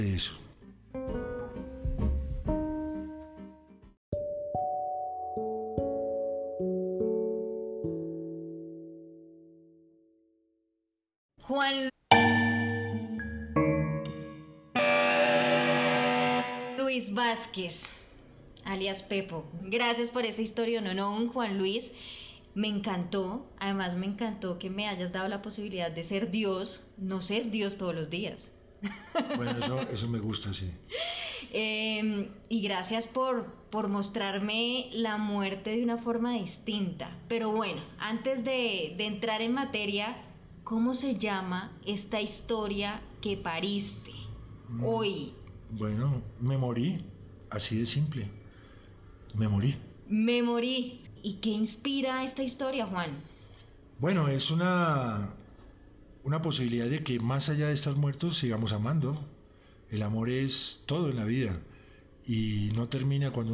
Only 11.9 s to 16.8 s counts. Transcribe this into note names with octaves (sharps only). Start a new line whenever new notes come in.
G#2 A#3 D#4 G5 A5 A6
A3
D#2 G#6
D2 D#3 C#5
B3 D5